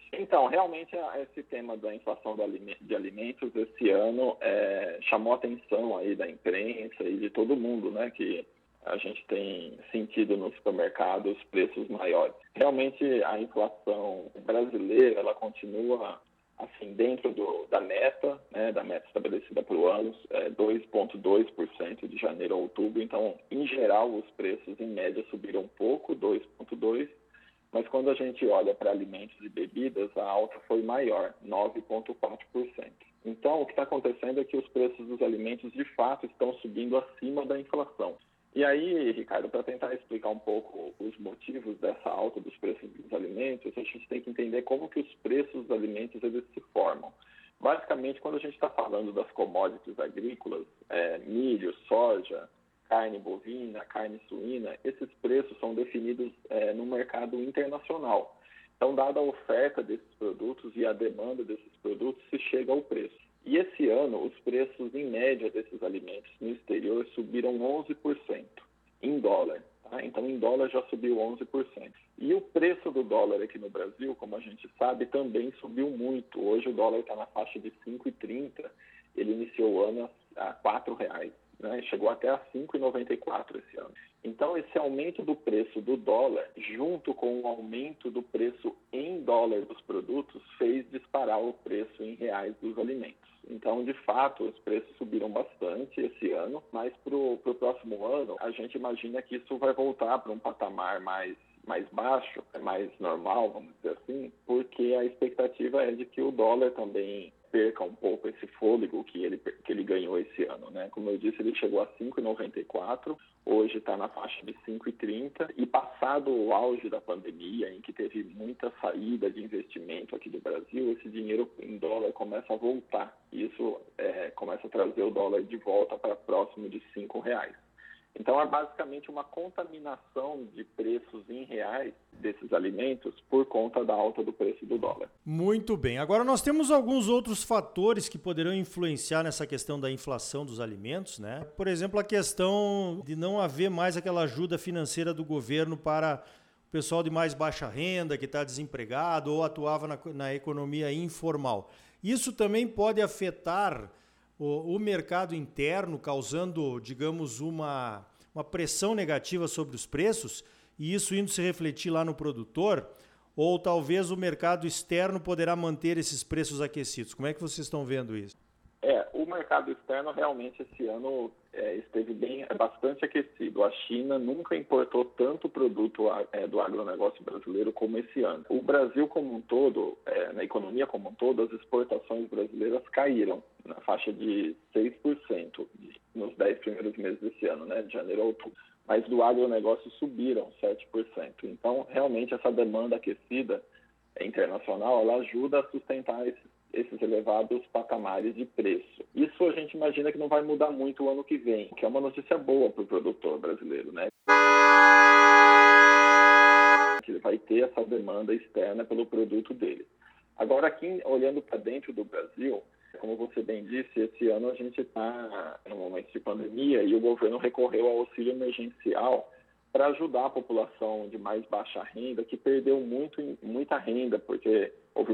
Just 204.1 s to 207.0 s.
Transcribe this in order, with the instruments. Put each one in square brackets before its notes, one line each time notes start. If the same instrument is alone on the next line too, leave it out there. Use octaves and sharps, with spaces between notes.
[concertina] D4 G#4 B4 G#5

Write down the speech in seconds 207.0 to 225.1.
Que ele vai ter essa demanda externa pelo produto dele. Agora, aqui olhando para dentro do Brasil, como você bem disse, esse ano a gente está no momento de pandemia e o governo recorreu ao auxílio emergencial para ajudar a população de mais baixa renda, que perdeu muito, muita renda, porque houve